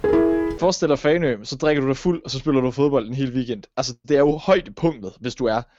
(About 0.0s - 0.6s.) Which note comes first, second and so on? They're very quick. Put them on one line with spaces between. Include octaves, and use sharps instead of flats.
G#4 A#4 E4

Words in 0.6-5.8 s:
Forestil dig Fanø, så drikker du dig fuld, og så spiller du fodbold en hel weekend. Altså, det er jo højdepunktet, hvis du er